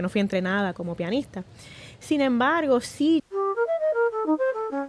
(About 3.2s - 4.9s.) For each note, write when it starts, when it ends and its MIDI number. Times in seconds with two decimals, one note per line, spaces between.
3.32 3.54 67
3.55 3.63 70
3.67 3.79 76
3.79 3.91 75
3.93 4.07 70
4.11 4.26 69
4.26 4.33 63
4.38 4.50 72
4.53 4.68 69
4.71 4.81 61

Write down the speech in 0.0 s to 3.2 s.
no fui entrenada como pianista. Sin embargo, sí